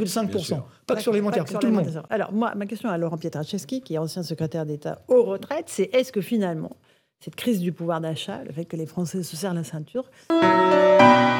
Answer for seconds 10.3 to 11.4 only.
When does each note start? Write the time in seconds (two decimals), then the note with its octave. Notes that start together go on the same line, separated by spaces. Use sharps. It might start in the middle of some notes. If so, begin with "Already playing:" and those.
Already playing: E4
10.42 F#3
10.71 D4
10.99 B2 G5 B5